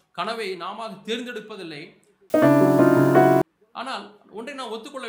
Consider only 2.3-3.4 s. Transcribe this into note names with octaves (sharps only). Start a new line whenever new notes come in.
D#4
C#3 D4 E4
F#3
C#3 D#4 F4
C#3
F#3 E4 F#4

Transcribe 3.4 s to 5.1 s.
ஆனால் ஒன்றை நாம் ஒத்துக்கொள்ள